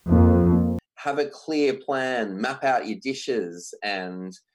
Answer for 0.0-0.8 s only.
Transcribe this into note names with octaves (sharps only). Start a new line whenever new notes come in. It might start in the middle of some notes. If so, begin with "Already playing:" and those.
F2 A#3
F3
A#3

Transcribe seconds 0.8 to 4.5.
have a clear plan, map out your dishes, and